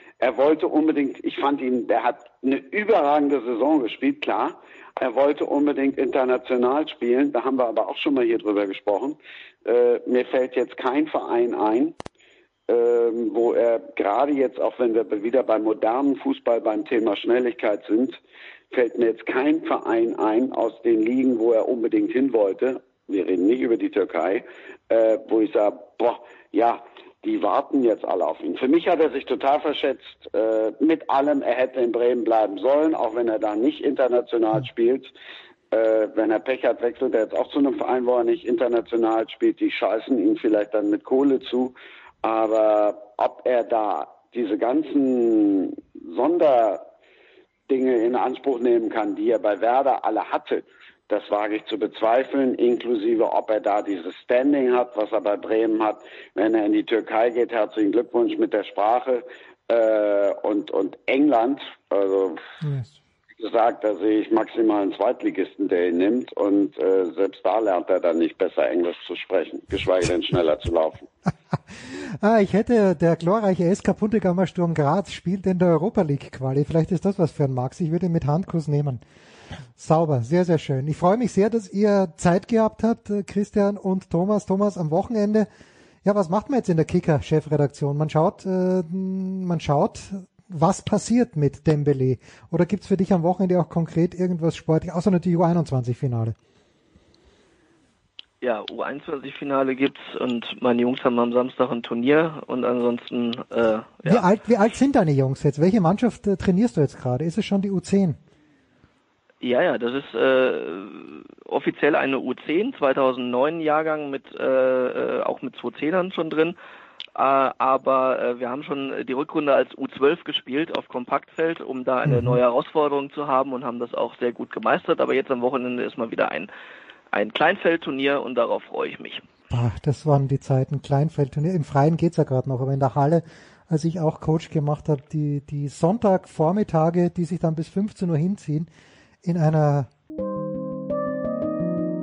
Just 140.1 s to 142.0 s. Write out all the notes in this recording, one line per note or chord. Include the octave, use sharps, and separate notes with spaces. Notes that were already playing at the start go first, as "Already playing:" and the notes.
Already playing: D#4
G3 C5
D#3
C4
C4
C4 D5
C4
A#3 D#5
D#4 D#5
F3
D#4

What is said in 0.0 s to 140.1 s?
Er wollte unbedingt, ich fand ihn, der hat eine überragende Saison gespielt, klar. Er wollte unbedingt international spielen, da haben wir aber auch schon mal hier drüber gesprochen. Äh, mir fällt jetzt kein Verein ein, ähm, wo er gerade jetzt, auch wenn wir wieder beim modernen Fußball beim Thema Schnelligkeit sind, fällt mir jetzt kein Verein ein aus den Ligen, wo er unbedingt hin wollte. Wir reden nicht über die Türkei, äh, wo ich sage, boah, ja, die warten jetzt alle auf ihn. Für mich hat er sich total verschätzt äh, mit allem. Er hätte in Bremen bleiben sollen, auch wenn er da nicht international spielt. Äh, wenn er Pech hat, wechselt er jetzt auch zu einem Verein, wo er nicht international spielt. Die scheißen ihn vielleicht dann mit Kohle zu. Aber ob er da diese ganzen Sonderdinge in Anspruch nehmen kann, die er bei Werder alle hatte, das wage ich zu bezweifeln, inklusive ob er da dieses Standing hat, was er bei Bremen hat. Wenn er in die Türkei geht, herzlichen Glückwunsch mit der Sprache äh, und, und England. Also yes. wie gesagt, da sehe ich maximal einen Zweitligisten, der ihn nimmt und äh, selbst da lernt er dann nicht besser Englisch zu sprechen, geschweige denn schneller zu laufen. Ah, ich hätte der glorreiche SK Puntigammer Sturm Graz spielt in der Europa League Quali. Vielleicht ist das was für ein Max. Ich würde ihn mit Handkuss nehmen. Sauber, sehr, sehr schön. Ich freue mich sehr, dass ihr Zeit gehabt habt, Christian und Thomas. Thomas am Wochenende. Ja, was macht man jetzt in der Kicker-Chefredaktion? Man schaut, äh, man schaut, was passiert mit Dembele. Oder gibt's für dich am Wochenende auch konkret irgendwas sportlich, außer natürlich U21-Finale? Ja, U21-Finale gibt's und meine Jungs haben am Samstag ein Turnier und ansonsten. Äh, ja. Wie alt, wie alt sind deine Jungs jetzt? Welche Mannschaft äh, trainierst du jetzt gerade? Ist es schon die U10? Ja, ja, das ist äh, offiziell eine U10, 2009 Jahrgang mit äh, äh, auch mit 210ern schon drin. Äh, aber äh, wir haben schon die Rückrunde als U12 gespielt auf Kompaktfeld, um da eine mhm. neue Herausforderung zu haben und haben das auch sehr gut gemeistert. Aber jetzt am Wochenende ist mal wieder ein ein Kleinfeldturnier und darauf freue ich mich. Ach, das waren die Zeiten Kleinfeldturnier. Im Freien geht's ja gerade noch, aber in der Halle, als ich auch Coach gemacht habe, die die Sonntagvormittage, die sich dann bis 15 Uhr hinziehen, in einer